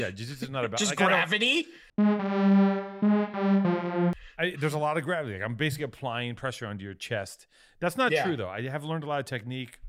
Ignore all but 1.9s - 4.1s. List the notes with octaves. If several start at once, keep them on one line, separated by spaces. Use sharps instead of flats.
G#3
G3
G#3
G3
F3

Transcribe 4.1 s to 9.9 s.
I, there's a lot of gravity. Like I'm basically applying pressure onto your chest. That's not Yeah. true though. I have learned a lot of technique.